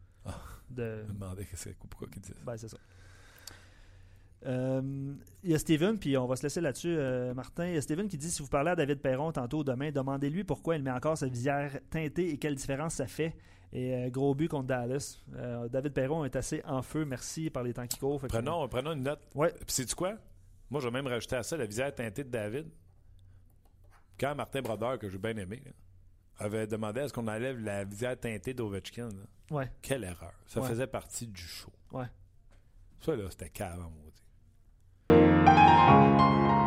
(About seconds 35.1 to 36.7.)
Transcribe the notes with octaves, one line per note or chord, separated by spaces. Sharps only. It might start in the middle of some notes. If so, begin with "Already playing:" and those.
Already playing: F2 D#3 A#3
G5
G#5
A#5
C6
C#2 C#3 G#3 C#6
C6
C6
A#5